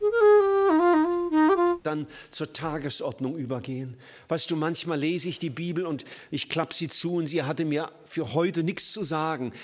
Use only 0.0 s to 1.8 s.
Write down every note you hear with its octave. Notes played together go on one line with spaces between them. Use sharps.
G#4
A#4
G#4
G4
D#4
F4
D#4
F4
D#4
G4
F4